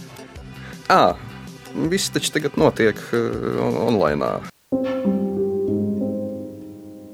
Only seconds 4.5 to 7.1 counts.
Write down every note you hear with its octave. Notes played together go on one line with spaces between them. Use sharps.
C4
G3
G4
G#2
C4